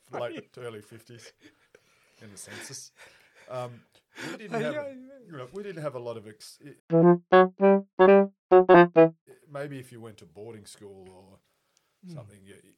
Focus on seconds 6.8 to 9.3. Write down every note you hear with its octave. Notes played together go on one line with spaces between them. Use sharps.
E3
F3
F#3
G3
F#3
G3
F#3
F#3
F3
E3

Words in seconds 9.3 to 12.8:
maybe if you went to boarding school or something, you,